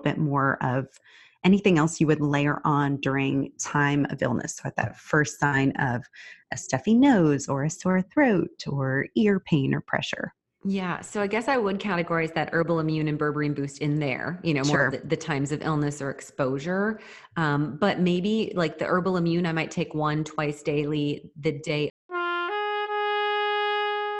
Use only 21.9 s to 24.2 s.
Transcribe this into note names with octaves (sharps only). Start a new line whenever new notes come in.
F4
G#4
G#4